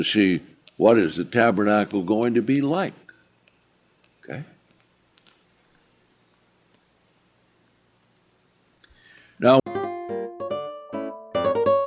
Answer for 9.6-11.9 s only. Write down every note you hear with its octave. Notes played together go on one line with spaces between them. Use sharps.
C#3 F4
G4
F4
G3 A#3
C#5
D3 D5
A3 C#4 E4
F2 D5
C#5
A#4
C#5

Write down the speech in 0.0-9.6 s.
see what is the tabernacle going to be like. Okay? Now,